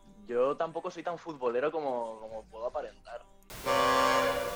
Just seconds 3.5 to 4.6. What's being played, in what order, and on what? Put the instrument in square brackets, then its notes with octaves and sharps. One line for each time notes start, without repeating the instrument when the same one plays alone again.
[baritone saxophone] C3 [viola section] B4 D5 F5 [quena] C#5